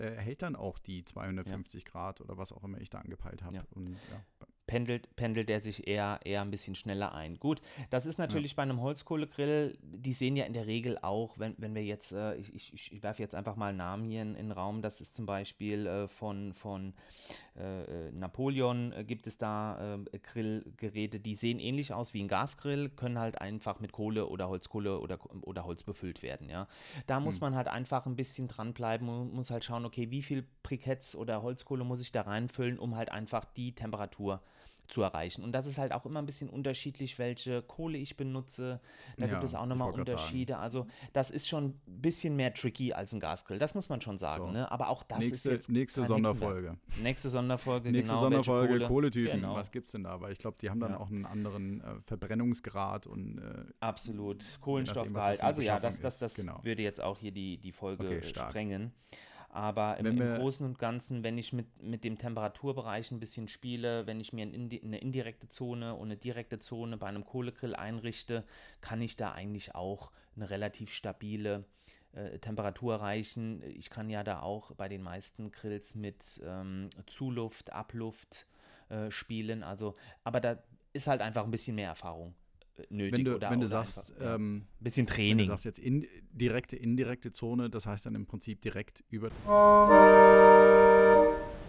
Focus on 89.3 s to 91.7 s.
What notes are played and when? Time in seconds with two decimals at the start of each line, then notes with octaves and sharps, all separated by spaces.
89.46 G#3
89.89 G3 D#4 A#4 D5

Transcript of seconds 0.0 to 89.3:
er hält dann auch die 250 Grad oder was auch immer ich da angepeilt habe. Ja. Und, ja. Pendelt, pendelt er sich eher, eher ein bisschen schneller ein. Gut, das ist natürlich ja. bei einem Holzkohlegrill, die sehen ja in der Regel auch, wenn, wenn wir jetzt, äh, ich, ich, ich werfe jetzt einfach mal einen Namen hier in, in den Raum, das ist zum Beispiel äh, von, von äh, Napoleon, äh, gibt es da äh, Grillgeräte, die sehen ähnlich aus wie ein Gasgrill, können halt einfach mit Kohle oder Holzkohle oder, oder Holz befüllt werden. Ja? Da muss hm. man halt einfach ein bisschen dranbleiben und muss halt schauen, okay, wie viel Briketts oder Holzkohle muss ich da reinfüllen, um halt einfach die Temperatur zu erreichen. Und das ist halt auch immer ein bisschen unterschiedlich, welche Kohle ich benutze. Da ja, gibt es auch nochmal Unterschiede. Also das ist schon ein bisschen mehr tricky als ein Gasgrill. Das muss man schon sagen. So. Ne? Aber auch das nächste, ist jetzt nächste Sonderfolge. Nächste Sonderfolge. Nächste genau, Sonderfolge Kohle. Kohletypen. Genau. Was gibt es denn da? Weil ich glaube, die haben dann ja. auch einen anderen äh, Verbrennungsgrad und äh, absolut Kohlenstoffgehalt. Also ja, das, das, das genau. würde jetzt auch hier die, die Folge okay, sprengen. Aber im, im, Großen und Ganzen, wenn ich mit, mit dem Temperaturbereich ein bisschen spiele, wenn ich mir eine indirekte Zone und eine direkte Zone bei einem Kohlegrill einrichte, kann ich da eigentlich auch eine relativ stabile äh, Temperatur erreichen. Ich kann ja da auch bei den meisten Grills mit ähm, Zuluft, Abluft äh, spielen. Also, aber da ist halt einfach ein bisschen mehr Erfahrung nötig. Wenn du, oder, wenn du sagst, einfach, ähm, bisschen Training. Wenn du sagst jetzt in, direkte, indirekte Zone, das heißt dann im Prinzip direkt über